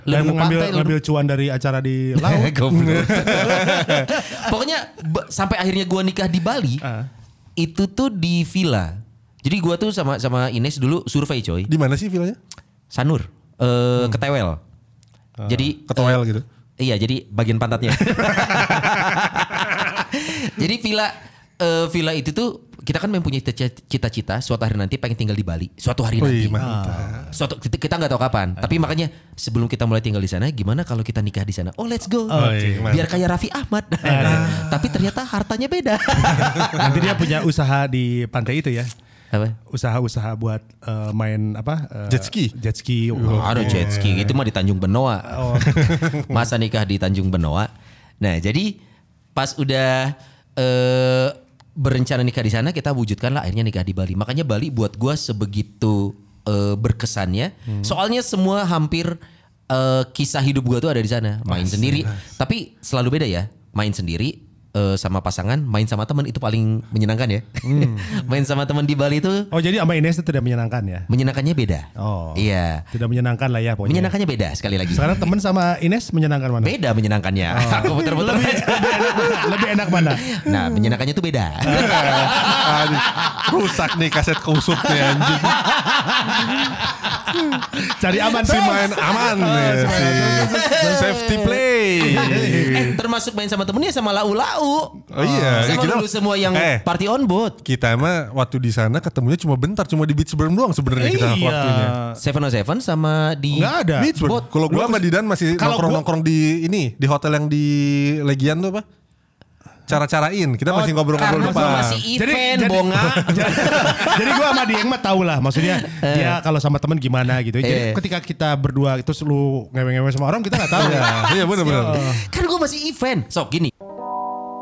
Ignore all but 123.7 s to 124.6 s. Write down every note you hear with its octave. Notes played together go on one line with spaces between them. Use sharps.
G3
D#4
B3